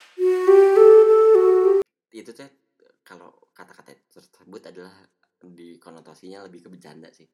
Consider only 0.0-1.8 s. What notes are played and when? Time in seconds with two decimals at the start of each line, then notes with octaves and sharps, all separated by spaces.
0.19 F#4
0.48 G4
0.76 A4
1.06 A4
1.35 F#4
1.65 G4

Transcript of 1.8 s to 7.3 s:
itu tuh kalau kata-kata tersebut adalah di konotasinya lebih ke bercanda sih.